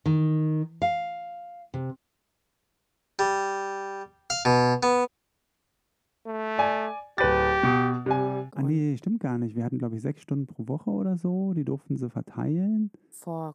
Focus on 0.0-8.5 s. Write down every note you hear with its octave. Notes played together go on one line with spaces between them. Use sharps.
D#3
F5
C3
G3
F5
B2
B3
A3
D5 G#5
D1 G4 B4 A6
B2
C3 G3 G#5